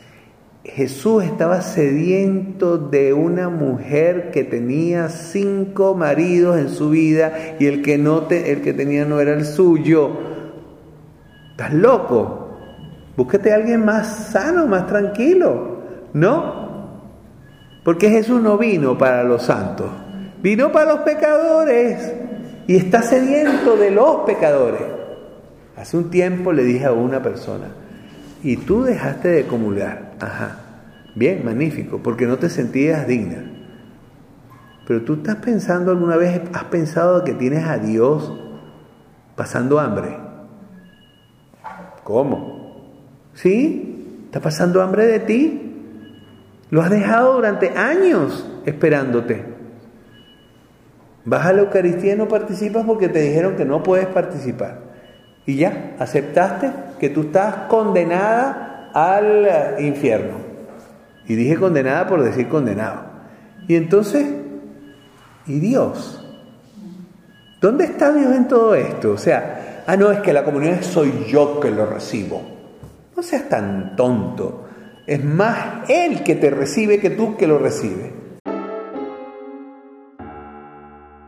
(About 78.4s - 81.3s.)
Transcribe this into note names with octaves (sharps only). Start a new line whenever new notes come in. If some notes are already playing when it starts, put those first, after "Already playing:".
G3 C#4 D#4 E4 G#4 A4
C4 C#4 G#4
D2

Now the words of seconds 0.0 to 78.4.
Jesús estaba sediento de una mujer que tenía cinco maridos en su vida y el que, no el que tenía no era el suyo. ¿Estás loco? Búsquete a alguien más sano, más tranquilo. ¿No? Porque Jesús no vino para los santos, vino para los pecadores y está sediento de los pecadores. Hace un tiempo le dije a una persona, y tú dejaste de comulgar. Ajá. Bien, magnífico, porque no te sentías digna. Pero tú estás pensando alguna vez, has pensado que tienes a Dios pasando hambre. ¿Cómo? ¿Sí? ¿Está pasando hambre de ti? Lo has dejado durante años esperándote. Vas a la Eucaristía y no participas porque te dijeron que no puedes participar. Y ya, aceptaste que tú estás condenada al infierno. Y dije condenada por decir condenado. Y entonces, ¿y Dios? ¿Dónde está Dios en todo esto? O sea, ah, no, es que la comunión soy yo que lo recibo. No seas tan tonto. Es más Él que te recibe que tú que lo recibes.